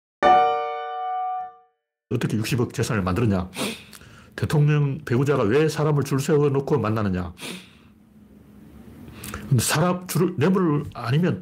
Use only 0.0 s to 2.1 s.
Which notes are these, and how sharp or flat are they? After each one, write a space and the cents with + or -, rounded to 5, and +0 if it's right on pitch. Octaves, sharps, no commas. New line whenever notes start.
A#4 -15 D5 +5 F#5 +0